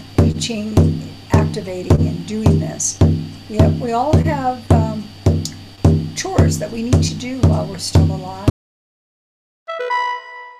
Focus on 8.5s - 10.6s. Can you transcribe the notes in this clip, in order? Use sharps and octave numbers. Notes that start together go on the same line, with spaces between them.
E5
B4
B5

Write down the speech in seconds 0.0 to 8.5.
reaching, activating, and doing this. We, have, we all have um, chores that we need to do while we're still alive.